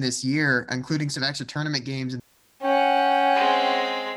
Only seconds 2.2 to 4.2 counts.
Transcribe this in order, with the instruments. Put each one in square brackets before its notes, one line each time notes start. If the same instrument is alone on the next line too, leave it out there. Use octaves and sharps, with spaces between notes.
[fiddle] C#4 F#5 [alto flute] G5
[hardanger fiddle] G#3 C4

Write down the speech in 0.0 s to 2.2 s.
this year, including some extra tournament games in